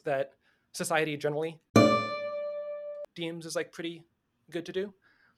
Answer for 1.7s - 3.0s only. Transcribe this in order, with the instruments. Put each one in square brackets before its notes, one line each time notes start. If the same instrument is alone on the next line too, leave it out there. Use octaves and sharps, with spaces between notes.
[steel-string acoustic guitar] D5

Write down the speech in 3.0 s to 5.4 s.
deems as like pretty good to do.